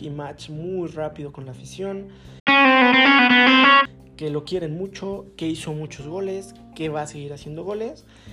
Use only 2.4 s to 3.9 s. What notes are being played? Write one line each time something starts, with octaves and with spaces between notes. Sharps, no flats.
C#4
C4
B3
C4
C#4
B3
B3
C4
C#4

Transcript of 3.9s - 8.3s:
que lo quieren mucho, que hizo muchos goles, que va a seguir haciendo goles.